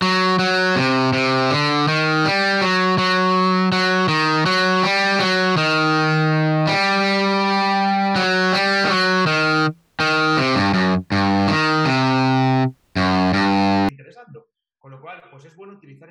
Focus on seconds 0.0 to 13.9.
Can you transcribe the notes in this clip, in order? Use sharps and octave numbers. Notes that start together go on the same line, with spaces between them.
F#3
F#3
C3
C3
D3
D#3
G3
F#3
F#3
F#3
D#3
F#3
G3
F#3
D#3
G3
F#3
G3
D#3
F#3
D#3
D#3
C3
G2
F#2
G2
D#3
C3
F#2
G2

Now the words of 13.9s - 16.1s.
interesando. Con lo cual, pues es bueno utilizar